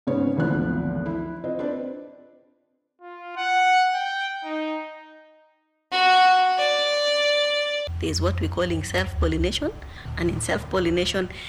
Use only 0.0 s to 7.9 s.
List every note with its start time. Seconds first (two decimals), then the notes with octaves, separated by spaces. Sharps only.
0.07 G#2 C#3 B3 C#4 C5 C#5
0.36 G#1 D2 E3 F3 B3 F#6
1.06 E4
1.44 C4 F4 C5 D#5
1.59 C4 D4 B4 D5
3.01 F4
3.37 F#5
3.94 G5
4.44 D#4
5.91 F#4
6.58 D5